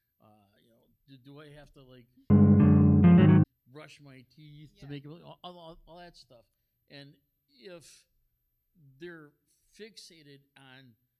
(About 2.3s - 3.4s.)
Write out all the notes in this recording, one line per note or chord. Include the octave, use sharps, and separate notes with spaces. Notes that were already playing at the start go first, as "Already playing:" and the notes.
Already playing: G2 D3 G#3
F#2 D3
F3
G#2 D#3 F#3
F#3